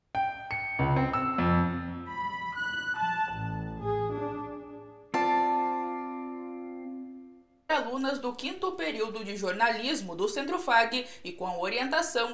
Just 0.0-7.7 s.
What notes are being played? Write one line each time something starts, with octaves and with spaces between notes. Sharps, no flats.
G5
C#7
C#2
C4
E6
F2
B5
F#6
A5
A1
G#4
D4
C4 F4 D5 A5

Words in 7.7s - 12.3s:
alunas do quinto período de jornalismo do Centro FAG e com a orientação